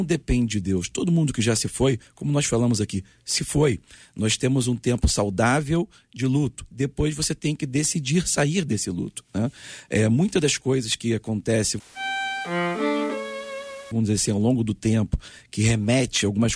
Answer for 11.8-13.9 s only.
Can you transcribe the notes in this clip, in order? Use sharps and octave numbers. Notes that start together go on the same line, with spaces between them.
G5
F3
A3 D4
C#5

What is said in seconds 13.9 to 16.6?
vamos dizer assim, ao longo do tempo, que remete algumas